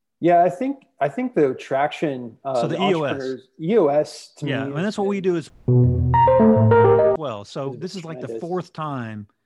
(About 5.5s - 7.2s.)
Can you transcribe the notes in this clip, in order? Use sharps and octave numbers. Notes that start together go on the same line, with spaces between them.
B2
F2
E2
A#5
C5
A3
A2
A#4
G4
D#5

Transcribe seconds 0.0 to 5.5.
Yeah, I think I think the traction. Uh, so the, the EOS, EOS to yeah, me, and that's what we do as